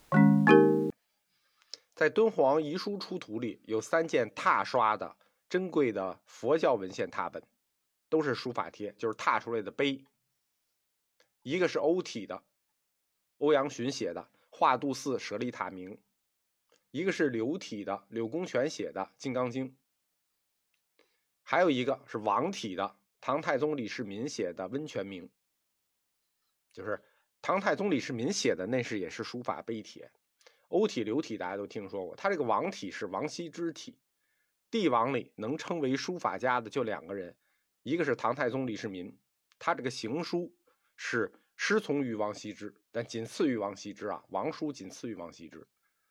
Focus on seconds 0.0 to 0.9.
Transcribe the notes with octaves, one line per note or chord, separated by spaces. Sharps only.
D#3 G#3 C#4
A#3 D#4 G4 A#4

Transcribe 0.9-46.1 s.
在敦煌遗书出土里有三件拓刷的珍贵的佛教文献拓本，都是书法帖，就是拓出来的碑。一个是欧体的，欧阳询写的《化度寺舍利塔铭》；一个是柳体的，柳公权写的《金刚经》；还有一个是王体的，唐太宗李世民写的《温泉铭》，就是。唐太宗李世民写的那是也是书法碑帖，欧体、流体大家都听说过。他这个王体是王羲之体，帝王里能称为书法家的就两个人，一个是唐太宗李世民，他这个行书是师从于王羲之，但仅次于王羲之啊，王书仅次于王羲之。